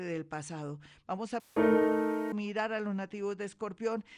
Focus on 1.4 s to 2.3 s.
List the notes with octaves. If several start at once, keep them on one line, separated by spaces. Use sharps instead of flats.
A3 D#4 A#4 D#5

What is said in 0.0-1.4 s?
del pasado. Vamos a